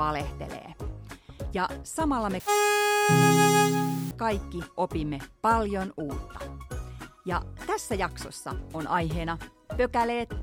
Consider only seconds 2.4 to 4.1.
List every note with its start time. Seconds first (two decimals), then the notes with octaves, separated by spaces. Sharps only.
2.49 G#4
3.09 C3 E3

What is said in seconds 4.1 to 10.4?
kaikki opimme paljon uutta. Ja tässä jaksossa on aiheena pökäleet,